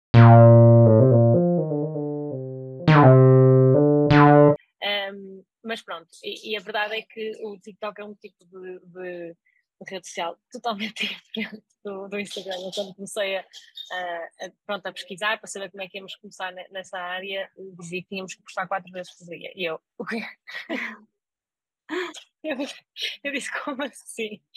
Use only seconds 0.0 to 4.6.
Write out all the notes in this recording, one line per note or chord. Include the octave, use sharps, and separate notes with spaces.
A#2
A2
C3
A#2
F3
D#3
D3
D#3
D3
C3
F3
D#3
D3
C3
D3
D3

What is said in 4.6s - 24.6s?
Um, mas pronto, e, e, a verdade é que o TikTok é um tipo de, de rede social totalmente diferente do, do Instagram. Eu quando comecei a, a, a, pronto, a pesquisar para saber como é que íamos começar nessa área, dizia que tínhamos que postar quatro vezes por dia. E eu, o quê? Eu, eu disse, como assim?